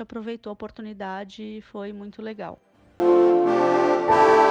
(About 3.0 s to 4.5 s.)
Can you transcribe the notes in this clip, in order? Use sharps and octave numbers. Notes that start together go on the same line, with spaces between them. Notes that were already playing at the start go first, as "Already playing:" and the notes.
Already playing: D3 F3 A3 C4 F4 F5
C3 F3 A3 D4 G4
D3 A3 E4 G4 A4 A5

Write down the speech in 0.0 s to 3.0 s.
aproveitou a oportunidade e foi muito legal.